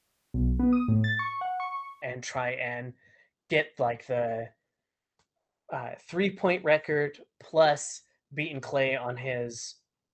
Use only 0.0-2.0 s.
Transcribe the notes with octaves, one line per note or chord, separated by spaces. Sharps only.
B1
B3
D#6
A2
A6
C#6
F#5
C#6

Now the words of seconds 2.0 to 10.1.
and try and get like the uh, three point record plus beating Klay on his